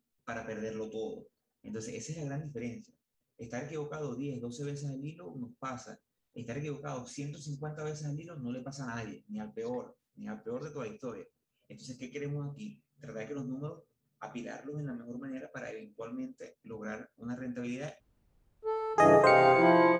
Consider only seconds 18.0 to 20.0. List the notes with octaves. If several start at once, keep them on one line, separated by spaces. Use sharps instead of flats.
A4
G2 C#3 E3 G#4 D#5
C3 G4 C5 F5 C#7
F3 E4